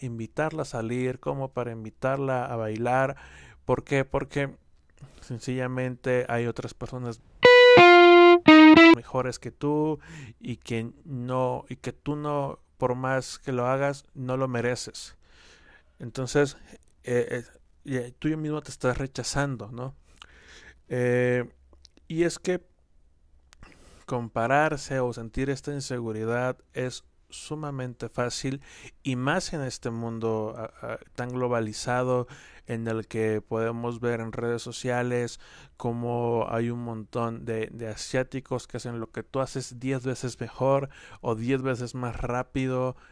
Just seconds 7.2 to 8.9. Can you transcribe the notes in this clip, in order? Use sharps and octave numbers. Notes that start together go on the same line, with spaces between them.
B4
F4
D#4
E4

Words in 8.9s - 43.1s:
mejores que tú y que no, y que tú no, por más que lo hagas, no lo mereces. Entonces, eh, eh, tú mismo te estás rechazando, ¿no? Eh, y es que compararse o sentir esta inseguridad es sumamente fácil y más en este mundo tan globalizado en el que podemos ver en redes sociales como hay un montón de, de asiáticos que hacen lo que tú haces 10 veces mejor o 10 veces más rápido